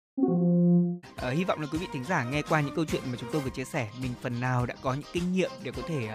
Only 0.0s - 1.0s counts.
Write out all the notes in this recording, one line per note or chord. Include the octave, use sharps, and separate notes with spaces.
C4
F#4
F3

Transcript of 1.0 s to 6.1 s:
À, hy vọng là quý vị thính giả nghe qua những câu chuyện mà chúng tôi vừa chia sẻ mình phần nào đã có những kinh nghiệm để có thể